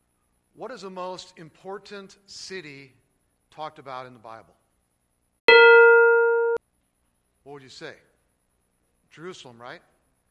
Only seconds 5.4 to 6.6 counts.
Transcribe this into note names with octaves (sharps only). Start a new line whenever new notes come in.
A#4